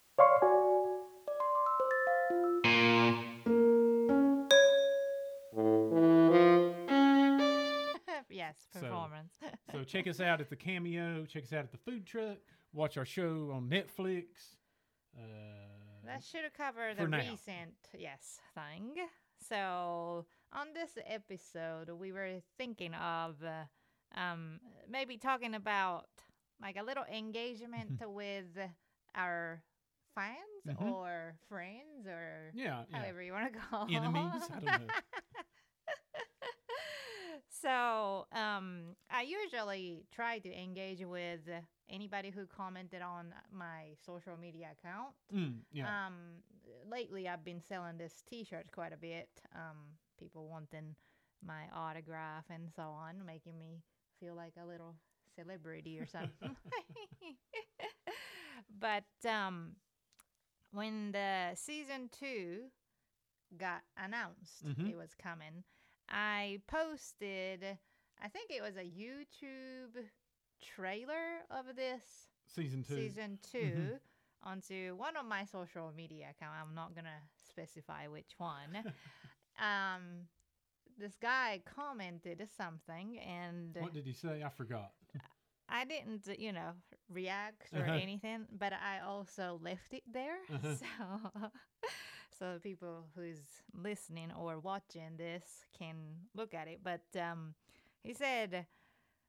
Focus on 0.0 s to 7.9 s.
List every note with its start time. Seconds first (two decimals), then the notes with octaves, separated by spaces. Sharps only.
0.19 C#5 D5 F5 C6 C#6
0.42 F#4 D5 G#5
1.28 D5
1.40 C6
1.55 D6
1.66 E6
1.80 C5
1.91 A6
2.07 F5
2.30 F4
2.44 E6
2.65 A#2
3.46 A#3
4.09 C#4
4.51 C#5
5.55 A2
5.91 E3
6.30 F3
6.88 C#4
7.39 D5